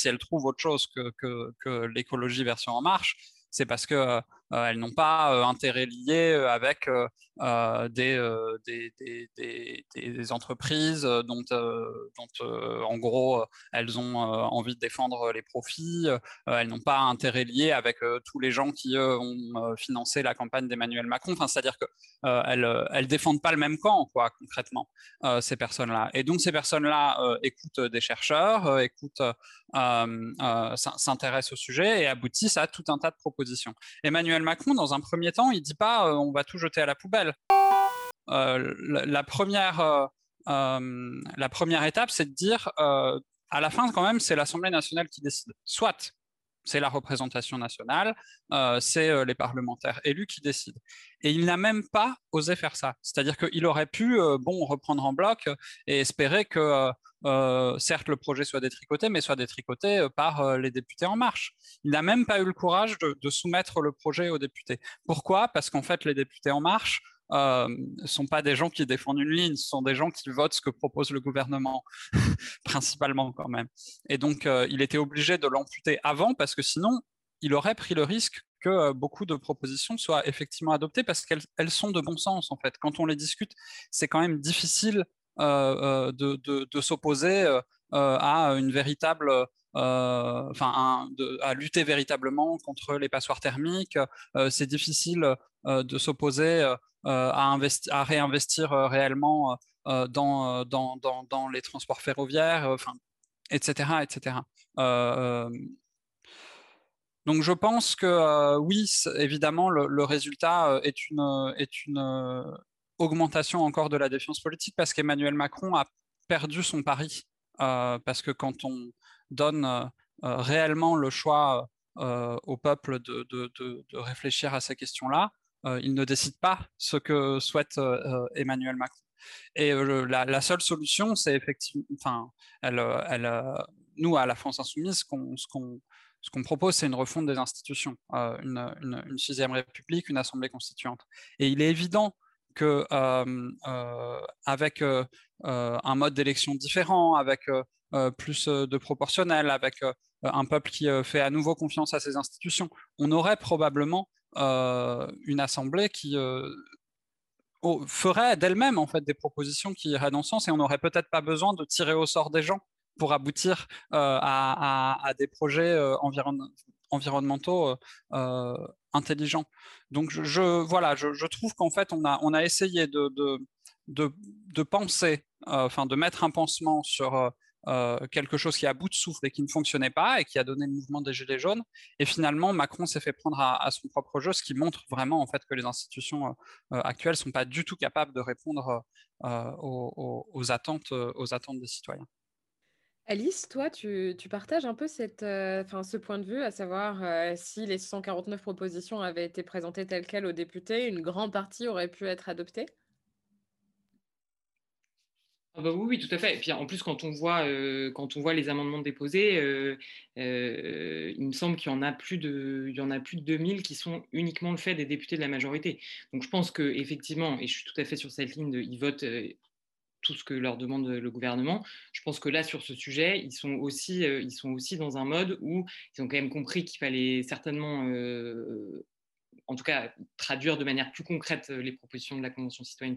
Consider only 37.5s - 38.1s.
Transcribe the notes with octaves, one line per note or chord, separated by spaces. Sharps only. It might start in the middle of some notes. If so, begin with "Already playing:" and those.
Already playing: G4 C#6
B4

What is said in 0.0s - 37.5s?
si elles trouvent autre chose que, que l'écologie version en marche, c'est parce que elles n'ont pas intérêt lié avec des, entreprises dont, en gros, elles ont envie de défendre les profits. elles n'ont pas intérêt lié avec tous les gens qui ont financé la campagne d'Emmanuel Macron. Enfin, c'est-à-dire qu'elles elles défendent pas le même camp, quoi, concrètement, ces personnes-là. Et donc, ces personnes-là écoutent des chercheurs, écoutent euh, euh, s'intéressent au sujet et aboutissent à tout un tas de propositions. Emmanuel Macron, dans un premier temps, il dit pas euh, on va tout jeter à la poubelle.